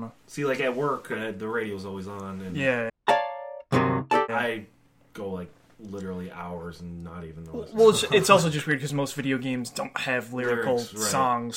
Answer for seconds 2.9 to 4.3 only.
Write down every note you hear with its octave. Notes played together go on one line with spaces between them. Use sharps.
C#5 D5 F5 A5 A#5
D2 G2 C3 D#3 F#3 A#3
G4 A4 D5 A5